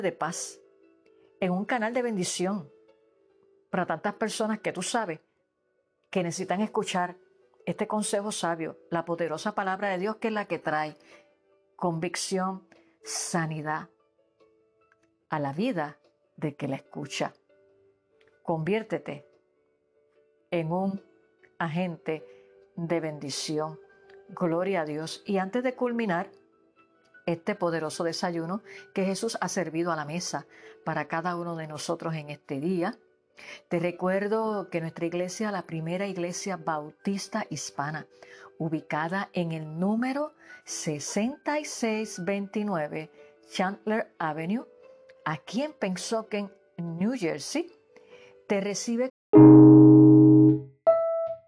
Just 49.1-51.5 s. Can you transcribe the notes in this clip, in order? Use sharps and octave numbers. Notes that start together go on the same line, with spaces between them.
C3 D#4 G#4
E5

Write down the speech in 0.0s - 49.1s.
de paz, en un canal de bendición para tantas personas que tú sabes que necesitan escuchar este consejo sabio, la poderosa palabra de Dios que es la que trae convicción, sanidad a la vida de que la escucha. Conviértete en un agente de bendición. Gloria a Dios. Y antes de culminar este poderoso desayuno que Jesús ha servido a la mesa para cada uno de nosotros en este día, te recuerdo que nuestra iglesia, la primera iglesia bautista hispana, ubicada en el número 6629 Chandler Avenue, aquí en Pensoken, New Jersey, te recibe